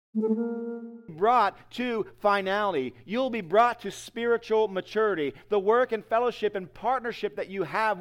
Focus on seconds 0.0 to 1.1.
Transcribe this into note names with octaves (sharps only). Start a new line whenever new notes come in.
A3
A4
A3
A#3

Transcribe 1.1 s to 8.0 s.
brought to finality. You'll be brought to spiritual maturity. The work and fellowship and partnership that you have